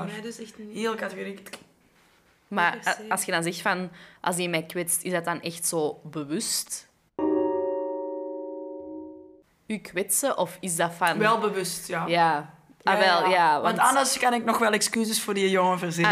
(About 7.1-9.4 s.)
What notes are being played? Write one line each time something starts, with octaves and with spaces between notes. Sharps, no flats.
D#4 F#4 G4 C#5 A#5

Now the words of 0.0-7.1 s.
bij mij dus echt niet. Heel categoriek. Maar als je dan zegt van, als die mij kwetst, is dat dan echt zo bewust